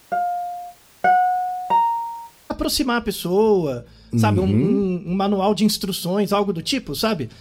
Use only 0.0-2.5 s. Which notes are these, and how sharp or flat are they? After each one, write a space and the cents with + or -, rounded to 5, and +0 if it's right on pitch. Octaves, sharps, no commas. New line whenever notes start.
F5 +20
F#5 -25
A#5 -5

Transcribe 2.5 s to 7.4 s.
aproximar a pessoa, sabe? Um, um- um manual de instruções, algo do tipo, sabe?